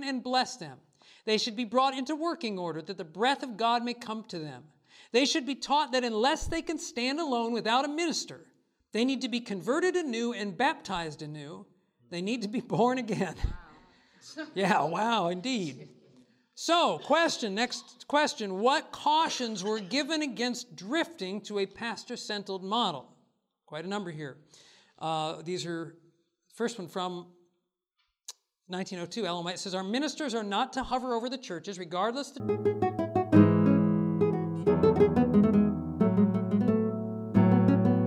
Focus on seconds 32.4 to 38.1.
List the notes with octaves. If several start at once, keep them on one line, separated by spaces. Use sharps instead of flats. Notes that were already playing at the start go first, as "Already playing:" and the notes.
Already playing: A2 G#3
G#4
G#4
F#4
E4
F#4
G#2 E3 G#3 D#4
C#4
G#4
F#4
E2 D#3 F#3 G#4
A4
F#4
G#4
B3
G#3
A3
G#3
A2 F#3 A3
G#3
A3
G#3
B3
A3
A2 F#3 B3
B3
C#4
B3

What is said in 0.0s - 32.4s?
and bless them. They should be brought into working order, that the breath of God may come to them. They should be taught that unless they can stand alone without a minister, they need to be converted anew and baptized anew. They need to be born again. yeah, wow, indeed. So, question, next question. What cautions were given against drifting to a pastor centered model? Quite a number here. Uh, these are First one from 1902, Ellen White says, Our ministers are not to hover over the churches, regardless the